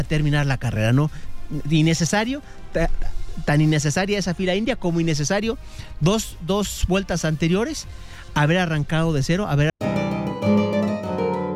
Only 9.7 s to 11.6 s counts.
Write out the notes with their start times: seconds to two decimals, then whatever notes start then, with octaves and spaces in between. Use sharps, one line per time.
9.81 D2 C3 E3 G3 D#5
9.96 D5
10.11 D#5
10.27 B4
10.42 G#2 F3 G#3 D5
10.57 D5
10.73 D5
10.82 E5
10.88 D#5
11.03 F2 D3 F#3 D#5
11.18 A#4
11.33 B4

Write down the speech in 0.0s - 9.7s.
terminar la carrera, ¿no? Innecesario, tan innecesaria esa fila india como innecesario dos, dos vueltas anteriores haber arrancado de cero, haber